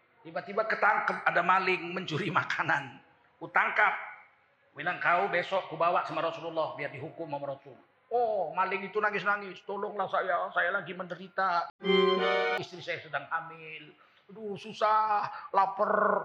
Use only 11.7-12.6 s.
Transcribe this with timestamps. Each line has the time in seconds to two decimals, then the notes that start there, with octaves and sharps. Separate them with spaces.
11.83 F#3 G4 C6
12.20 A#4 D5 D#5 F#5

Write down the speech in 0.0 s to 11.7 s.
Tiba-tiba ketangkep ada maling mencuri makanan. Kutangkap. Bilang kau besok ku bawa sama Rasulullah biar dihukum sama Rasul. Oh, maling itu nangis-nangis. Tolonglah saya, saya lagi menderita.